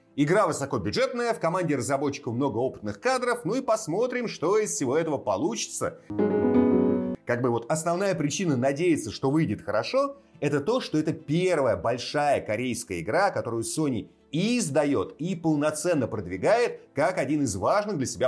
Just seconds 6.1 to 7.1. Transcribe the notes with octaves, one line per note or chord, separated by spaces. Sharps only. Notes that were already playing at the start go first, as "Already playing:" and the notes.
Already playing: G#2
F#3 G#3
G#3
F#2
B3
F#2 B3
F#3
F#3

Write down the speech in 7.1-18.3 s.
Как бы вот основная причина надеяться, что выйдет хорошо, это то, что это первая большая корейская игра, которую Sony и издает, и полноценно продвигает как один из важных для себя